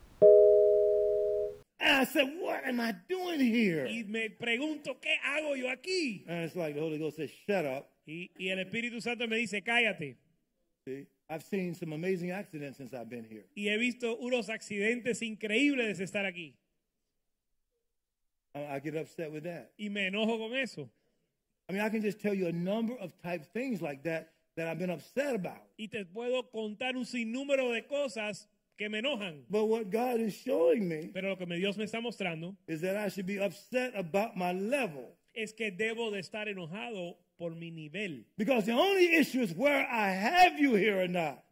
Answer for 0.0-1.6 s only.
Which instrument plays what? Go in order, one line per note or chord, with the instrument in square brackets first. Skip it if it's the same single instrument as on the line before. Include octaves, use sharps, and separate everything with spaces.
[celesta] G#4 B4 D#5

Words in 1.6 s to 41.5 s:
And I said, what am I doing here? Y me pregunto, ¿qué hago yo aquí? And it's like the Holy Ghost says, shut up. Y, y el Espíritu Santo me dice, cállate. See, I've seen some amazing accidents since I've been here. Y he visto unos accidentes increíbles de estar aquí. I, I get upset with that. Y me enojo con eso. I mean, I can just tell you a number of type things like that that I've been upset about. Y te puedo contar un sinnúmero de cosas que me enojan. But what God is showing me Pero lo que Dios me está mostrando is that I should be upset about my level. es que debo de estar enojado por mi nivel. Because the only issue is where I have you here or not.